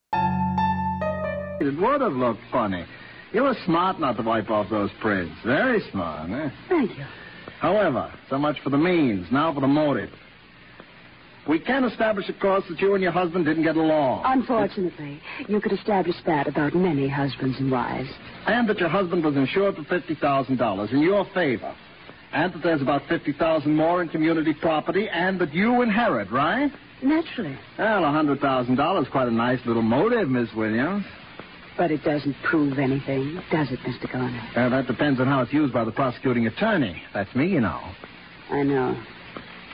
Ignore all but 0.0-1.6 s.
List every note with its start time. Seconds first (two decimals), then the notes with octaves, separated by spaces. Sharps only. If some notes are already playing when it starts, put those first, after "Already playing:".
0.13 F2 C#3 F#3 A5
0.58 A5
1.01 D#5
1.24 D5